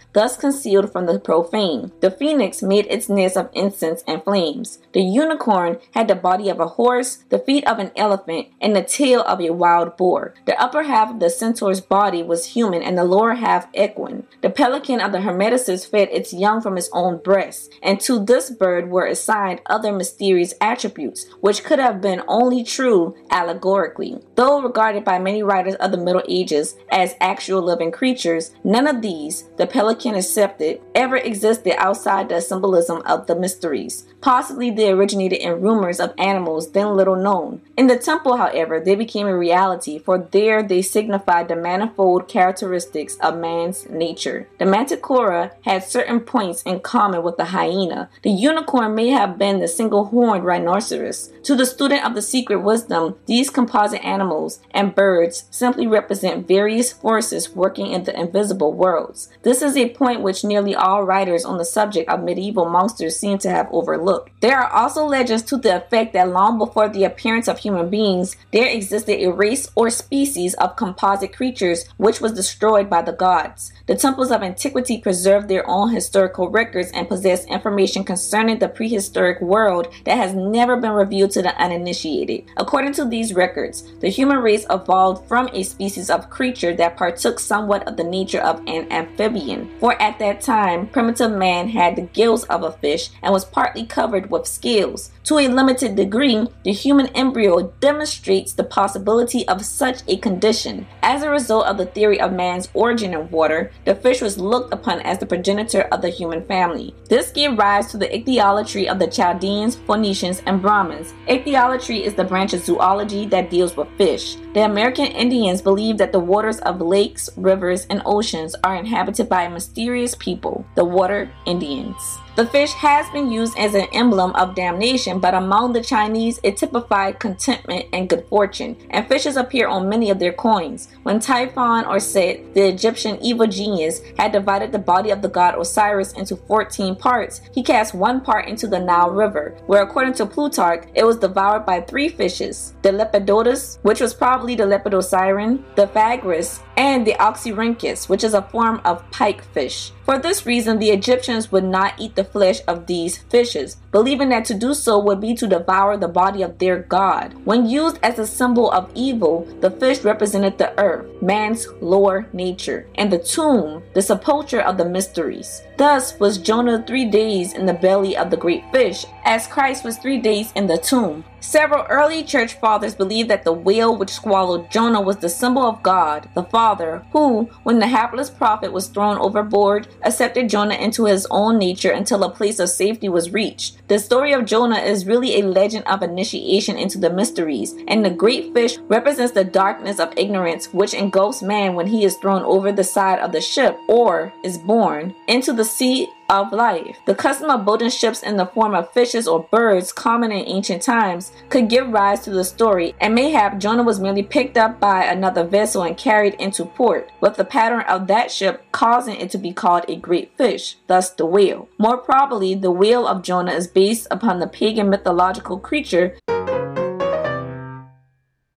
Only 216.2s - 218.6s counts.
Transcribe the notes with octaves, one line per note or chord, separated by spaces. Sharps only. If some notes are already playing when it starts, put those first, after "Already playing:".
F#2 A#4
C5
C#3 B4
F#3 C5
E2 C#5
D#5
C3 D5